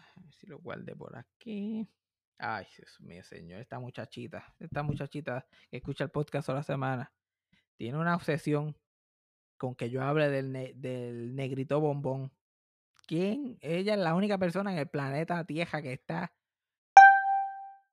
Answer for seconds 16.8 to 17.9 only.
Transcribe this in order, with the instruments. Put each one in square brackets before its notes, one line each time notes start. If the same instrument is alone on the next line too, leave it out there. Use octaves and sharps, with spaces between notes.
[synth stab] G5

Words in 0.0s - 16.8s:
si lo guardé por aquí. Ay, Dios mío, señor. Esta muchachita, esta muchachita que escucha el podcast toda la semana, tiene una obsesión con que yo hable del, ne- del negrito bombón. ¿Quién? Ella es la única persona en el planeta Tierra que está.